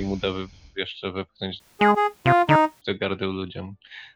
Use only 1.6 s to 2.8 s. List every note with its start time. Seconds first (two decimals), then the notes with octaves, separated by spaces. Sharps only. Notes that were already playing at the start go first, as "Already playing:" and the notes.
1.80 G#3 G#4
1.96 G#4
2.26 C3 F4
2.49 D3 D#4